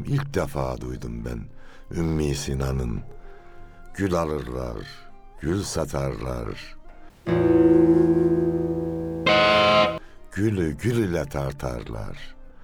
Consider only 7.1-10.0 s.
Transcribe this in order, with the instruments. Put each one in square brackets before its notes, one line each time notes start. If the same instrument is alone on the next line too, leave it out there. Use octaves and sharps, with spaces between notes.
[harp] A1 E2 [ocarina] F4
[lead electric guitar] C5 F#5 [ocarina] D#5